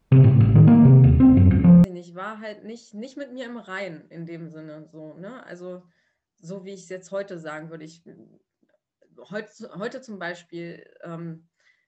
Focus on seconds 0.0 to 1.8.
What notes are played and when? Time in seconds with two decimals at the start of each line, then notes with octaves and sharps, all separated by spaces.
0.12 C3
0.24 A2
0.40 A1
0.55 D#3
0.67 A#3
0.85 C3
1.04 D#1
1.20 C4
1.37 F#2
1.51 C#2
1.64 F3